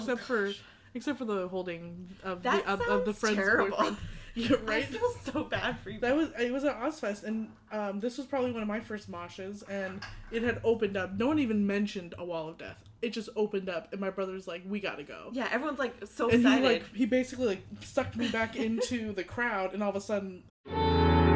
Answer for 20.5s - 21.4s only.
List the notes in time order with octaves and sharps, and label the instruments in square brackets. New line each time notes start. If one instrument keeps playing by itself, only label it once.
[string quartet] E2 C#3 F#3 A4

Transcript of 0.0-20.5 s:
except for Oh, gosh. except for the holding of That the of, of the friend's terrible. boyfriend. Yeah, I feel so bad for you. That was it was at Ozzfest, and um, this was probably one of my first moshes, and it had opened up. No one even mentioned a wall of death. It just opened up, and my brother's like, "We gotta go." yeah, everyone's like so And he excited. like he basically like sucked me back into the crowd, and all of a sudden